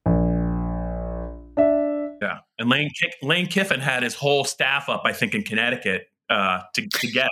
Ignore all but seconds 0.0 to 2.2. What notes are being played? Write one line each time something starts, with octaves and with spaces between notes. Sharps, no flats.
A#1
D4 E5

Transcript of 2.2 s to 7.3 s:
Yeah. And Lane, Lane Kiffin had his whole staff up, I think, in Connecticut uh, to, to get